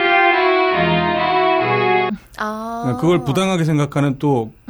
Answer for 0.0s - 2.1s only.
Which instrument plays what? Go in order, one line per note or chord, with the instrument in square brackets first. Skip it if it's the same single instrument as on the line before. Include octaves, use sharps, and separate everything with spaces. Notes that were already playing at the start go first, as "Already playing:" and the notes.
Already playing: [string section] F4 G4
E4 F#4
E2 C3 E3 G#3 D#4 F4
E4 F#4
B2 G3 F#4 G#4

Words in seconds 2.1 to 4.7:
아. 그걸 부당하게 생각하는 또,